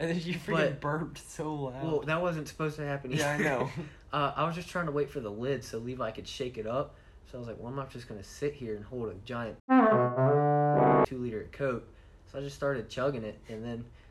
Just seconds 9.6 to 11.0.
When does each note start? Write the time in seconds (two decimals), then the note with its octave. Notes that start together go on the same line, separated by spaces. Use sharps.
9.70 C4
9.82 A3
9.93 B2
10.16 C3
10.27 D3
10.74 C2 B2